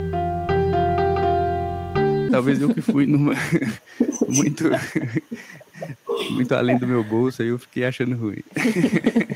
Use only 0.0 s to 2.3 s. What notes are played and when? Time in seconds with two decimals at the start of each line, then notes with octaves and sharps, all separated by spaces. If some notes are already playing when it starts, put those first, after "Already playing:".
Already playing: F2 E3 G4
0.13 F4
0.49 F2 C3 E3 G4
0.73 F4
0.98 G4
1.16 G4
1.23 F4
1.95 D3 A3 D4 G4